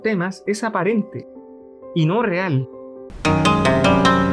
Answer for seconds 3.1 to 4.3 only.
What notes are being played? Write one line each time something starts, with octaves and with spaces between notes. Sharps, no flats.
F#2 D#3
G#3
C3
F#2 G3
C4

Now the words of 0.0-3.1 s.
temas es aparente y no real.